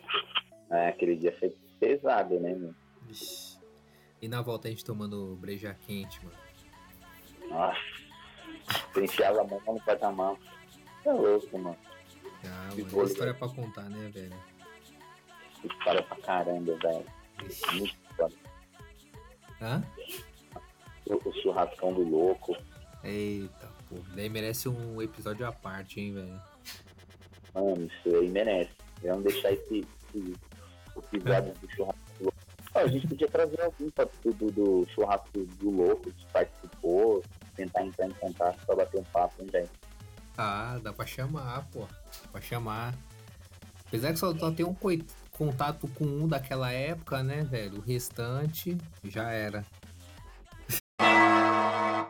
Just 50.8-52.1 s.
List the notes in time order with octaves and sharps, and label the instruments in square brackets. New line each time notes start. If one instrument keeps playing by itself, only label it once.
[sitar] G#2 A#3 E4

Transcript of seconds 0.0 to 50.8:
É, aquele dia foi pesado, né, mano? E na volta a gente tomando breja quente, mano. Nossa. Você enfiava a mão no porta-mão. É louco, mano. Ah, mano, é história pra contar, né, velho? História pra caramba, velho. Muito foda. Hã? O, o churrascão do louco. Eita, pô. Daí merece um episódio à parte, hein, velho? Mano, isso aí merece. Vamos deixar esse, esse episódio do churrasco do louco. Ó, a gente podia trazer alguém pra, do, do churrasco do louco que participou, tentar entrar em contato pra bater um papo, hein, velho? Ah, dá pra chamar, pô. Dá pra chamar. Apesar que só, só tem um contato com um daquela época, né, velho? O restante já era.